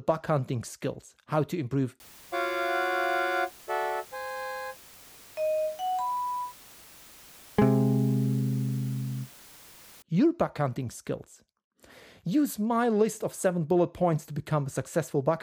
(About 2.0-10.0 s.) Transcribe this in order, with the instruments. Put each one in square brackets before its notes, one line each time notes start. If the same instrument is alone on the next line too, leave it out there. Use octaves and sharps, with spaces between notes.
[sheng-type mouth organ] F4 F#4 C#5 F5 F#5 D6
F#4 A4 D5 E5
C5 G#5
[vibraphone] D#5
F#5
B5
[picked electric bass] C3 G#3